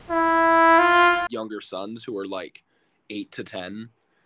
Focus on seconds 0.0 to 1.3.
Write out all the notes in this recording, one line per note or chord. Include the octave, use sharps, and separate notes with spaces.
E4
F4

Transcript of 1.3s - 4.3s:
younger sons who are like eight to ten,